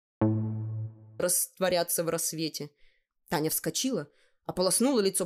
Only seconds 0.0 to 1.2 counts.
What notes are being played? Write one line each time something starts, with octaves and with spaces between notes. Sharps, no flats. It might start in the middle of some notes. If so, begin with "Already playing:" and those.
A2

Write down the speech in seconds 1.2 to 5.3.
растворяться в рассвете. Таня вскочила, Ополоснула лицо